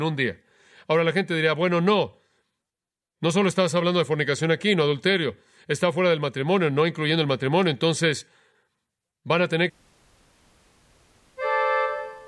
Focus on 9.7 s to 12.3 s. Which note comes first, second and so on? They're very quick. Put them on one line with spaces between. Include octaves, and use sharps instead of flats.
C5 D5 A4